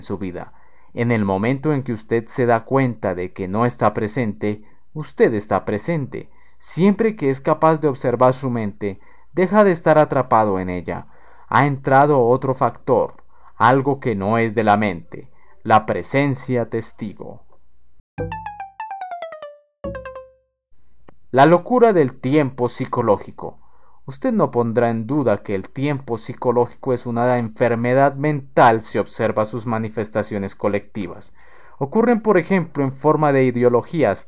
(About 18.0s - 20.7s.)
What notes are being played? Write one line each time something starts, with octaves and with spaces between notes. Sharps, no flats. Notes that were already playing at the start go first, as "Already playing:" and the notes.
G#1 G2 E3 G5
A5
G#5
G5
A5
G5
F#5
F5
E5
D#5
D5
B1 A2 F3 C#5
C5
C5
C5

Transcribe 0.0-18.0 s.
su vida. En el momento en que usted se da cuenta de que no está presente, usted está presente. Siempre que es capaz de observar su mente, deja de estar atrapado en ella. Ha entrado otro factor, algo que no es de la mente, la presencia testigo.